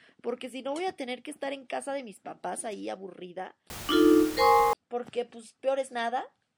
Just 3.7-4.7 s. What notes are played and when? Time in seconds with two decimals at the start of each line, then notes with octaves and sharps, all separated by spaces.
3.89 D4 D#4 F4 A4
4.37 A#4 C5 G#5 C6 C#6 D#6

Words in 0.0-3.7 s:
porque si no voy a tener que estar en casa de mis papás ahí aburrida,